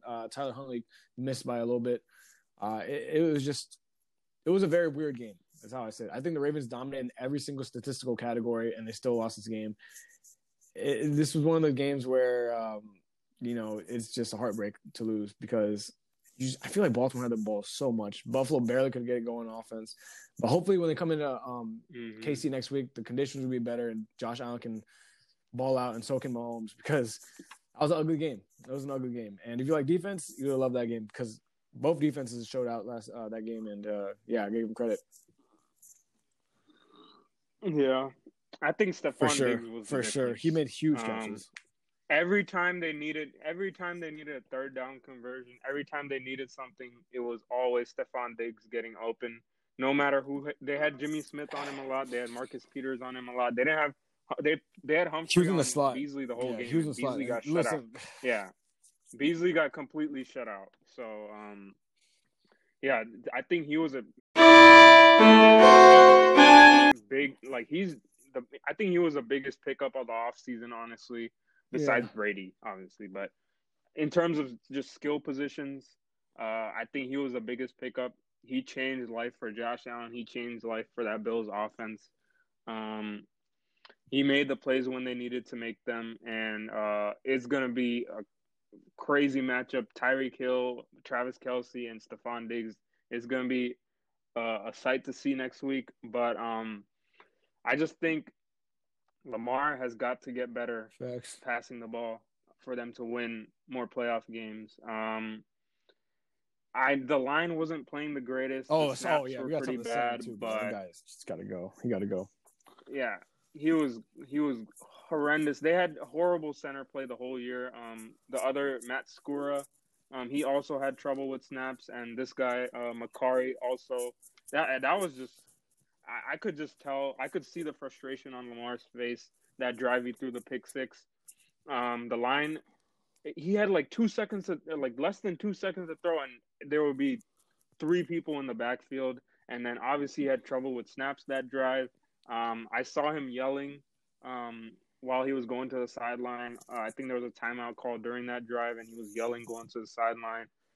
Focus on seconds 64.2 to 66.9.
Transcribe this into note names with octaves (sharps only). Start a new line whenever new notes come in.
E4 D5
A3
F#4 C5
D4 G#5